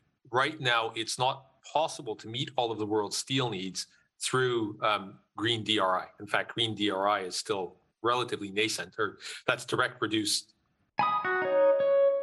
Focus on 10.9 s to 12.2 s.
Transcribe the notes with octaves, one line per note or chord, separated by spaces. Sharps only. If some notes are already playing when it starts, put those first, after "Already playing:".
G#5 B5 D#6
F#4
D#4 C#5
C#5